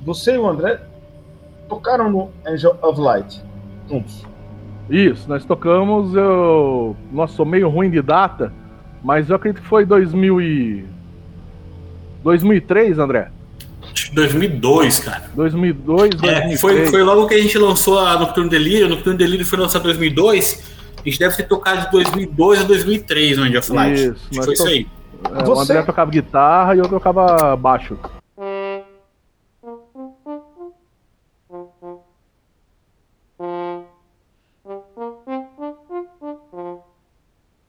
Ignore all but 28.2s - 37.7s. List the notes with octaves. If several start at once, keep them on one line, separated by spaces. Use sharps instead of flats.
G3
A#3
C4
D4
F4
F3
F3
F3
G3
A#3
C4
D4
F4
D4
F3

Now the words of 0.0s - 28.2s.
Você e o André tocaram no Angel of Light juntos. Isso, nós tocamos, eu. Nossa, sou meio ruim de data, mas eu acredito que foi 2000 e... 2003, André? 2002, cara. 2002, 2003. É, foi, foi logo que a gente lançou a Nocturne Delírio. Nocturne Delírio foi lançado em 2002. A gente deve ter tocado de 2002 a 2003 no End of Light. Isso, foi isso aí. É, o Você- André tocava guitarra e eu tocava baixo.